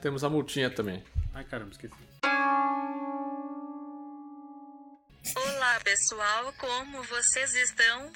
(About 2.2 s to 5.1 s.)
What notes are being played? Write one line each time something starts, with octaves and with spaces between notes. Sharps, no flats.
C#4 D4 G#5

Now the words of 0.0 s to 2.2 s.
Temos a multinha também. Ai, caramba, esqueci.